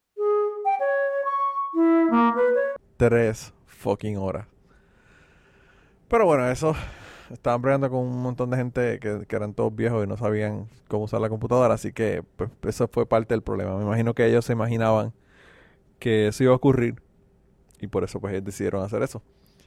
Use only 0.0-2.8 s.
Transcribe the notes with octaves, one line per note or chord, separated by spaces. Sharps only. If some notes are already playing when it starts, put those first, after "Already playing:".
G#4
G5
C#5
C#6
E4
A#3
B4
C#5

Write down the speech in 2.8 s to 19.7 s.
tres fucking horas. Pero bueno, eso estaban peleando con un montón de gente que, que, eran todos viejos y no sabían cómo usar la computadora, así que pues eso fue parte del problema. Me imagino que ellos se imaginaban que eso iba a ocurrir y por eso pues ellos decidieron hacer eso.